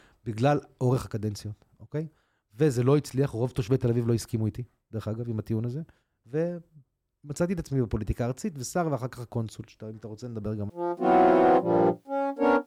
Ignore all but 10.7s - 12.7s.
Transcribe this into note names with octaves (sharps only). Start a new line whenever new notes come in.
F3
E3 F#3 B3 C4 F4 F#4
G2 A#2 F3 G3
C#4
B3 C#4 D4 A#4 C#5